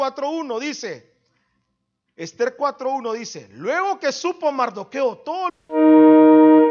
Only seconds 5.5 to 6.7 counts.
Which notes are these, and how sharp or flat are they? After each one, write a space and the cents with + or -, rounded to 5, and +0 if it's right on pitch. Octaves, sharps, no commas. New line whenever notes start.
D#4 +0 A#4 +15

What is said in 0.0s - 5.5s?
4.1, dice, Esther 4.1 dice, luego que supo Mardoqueo todo